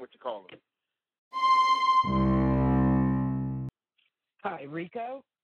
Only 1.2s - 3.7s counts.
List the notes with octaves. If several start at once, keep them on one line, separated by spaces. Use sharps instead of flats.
C6
C2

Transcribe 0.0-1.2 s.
What you calling?